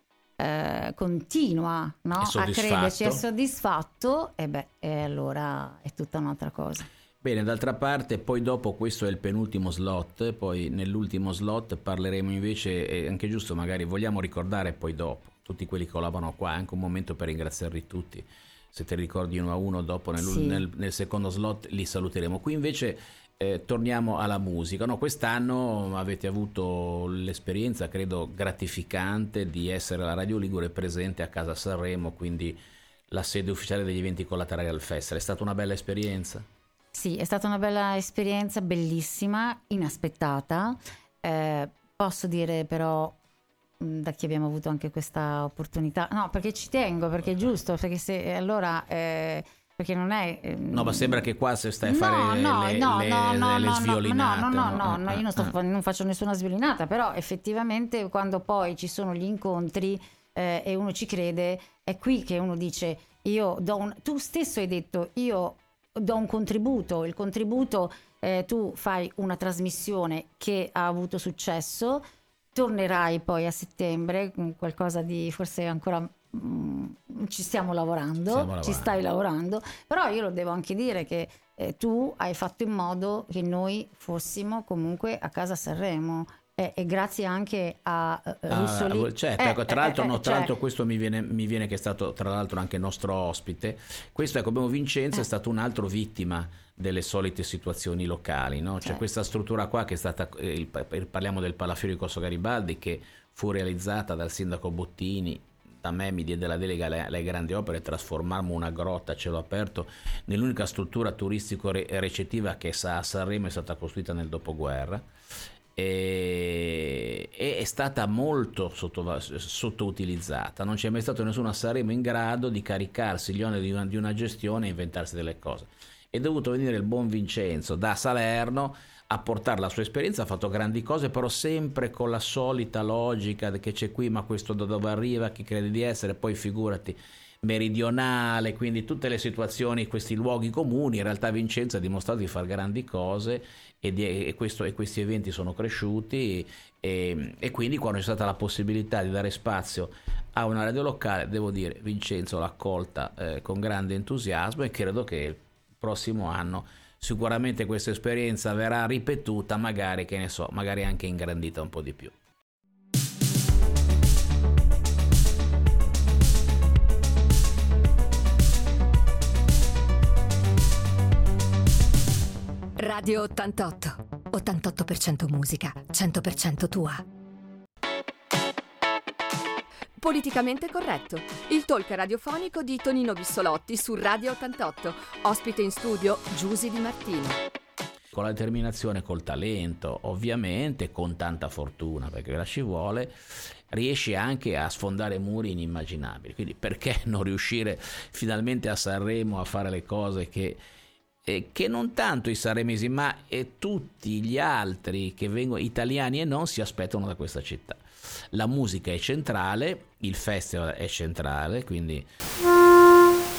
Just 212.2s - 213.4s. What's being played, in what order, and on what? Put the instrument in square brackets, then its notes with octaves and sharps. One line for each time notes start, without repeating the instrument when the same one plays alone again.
[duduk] F4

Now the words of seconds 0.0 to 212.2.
eh, continua no? a crederci è soddisfatto e beh e allora è tutta un'altra cosa Bene, d'altra parte, poi dopo questo è il penultimo slot, poi nell'ultimo slot parleremo invece, è anche giusto magari vogliamo ricordare poi dopo, tutti quelli che colavano qua, è anche un momento per ringraziarli tutti. se ti ricordi uno a uno dopo nel, Sì. nel- nel secondo slot li saluteremo. Qui invece eh, torniamo alla musica. No, quest'anno avete avuto l'esperienza, credo, gratificante di essere la Radio Ligure presente a Casa Sanremo, quindi la sede ufficiale degli eventi collaterali al festival. È stata una bella esperienza? Sì, è stata una bella esperienza, bellissima, inaspettata. Eh, posso dire però da chi abbiamo avuto anche questa opportunità, no, perché ci tengo, perché è giusto, perché se allora eh, perché non è ehm, No, ma sembra che qua se stai a No, fare no, le, no, le- no, no, le no, sviolinate. No, no, no, no, Ah, io non, sto fa- non faccio nessuna sviolinata, però effettivamente quando poi ci sono gli incontri eh, e uno ci crede, è qui che uno dice io do un... Tu stesso hai detto io do un contributo, il contributo eh, tu fai una trasmissione che ha avuto successo, tornerai poi a settembre con qualcosa di forse ancora... mm, ci stiamo lavorando, Stiamo lavorando. ci stai lavorando, però io lo devo anche dire che eh, tu hai fatto in modo che noi fossimo comunque a casa Sanremo e, e grazie anche a eh, Ah, certo, Eh, ecco, tra eh, l'altro, eh, no, tra cioè, l'altro questo mi viene, mi viene che è stato tra l'altro anche nostro ospite. Questo ecco, abbiamo Vincenzo Eh. è stato un altro vittima delle solite situazioni locali, no? C'è Certo. questa struttura qua che è stata, eh, il- parliamo del Palafiori Corso Garibaldi che fu realizzata dal sindaco Bottini, da me mi diede la delega alle, grandi opere, trasformarmo una grotta a cielo aperto nell'unica struttura turistico-recettiva che a Sanremo è stata costruita nel dopoguerra e, è stata molto sotto- sottoutilizzata. Non c'è mai stato nessuno a Sanremo in grado di caricarsi gli oneri di una, di una gestione e inventarsi delle cose. È dovuto venire il buon Vincenzo da Salerno a portare la sua esperienza, ha fatto grandi cose, però sempre con la solita logica che c'è qui, ma questo da dove arriva, chi crede di essere, poi figurati meridionale, quindi tutte le situazioni, questi luoghi comuni, in realtà Vincenzo ha dimostrato di fare grandi cose e, di- e questo- e questi eventi sono cresciuti e, e quindi quando c'è stata la possibilità di dare spazio a una radio locale, devo dire, Vincenzo l'ha accolta eh, con grande entusiasmo e credo che il prossimo anno sicuramente questa esperienza verrà ripetuta, magari so, magari anche ingrandita un po' di più. Radio 88. 88% musica, 100% tua. Politicamente corretto, il talk radiofonico di Tonino Bissolotti su Radio 88. Ospite in studio Giusy Di Martino. con la determinazione, col talento, ovviamente con tanta fortuna, perché la ci vuole, riesce anche a sfondare muri inimmaginabili. Quindi perché non riuscire finalmente a Sanremo a fare le cose che, eh, che non tanto i sanremesi, ma eh, tutti gli altri che vengono, italiani e non, si aspettano da questa città. La musica è centrale, il festival è centrale, quindi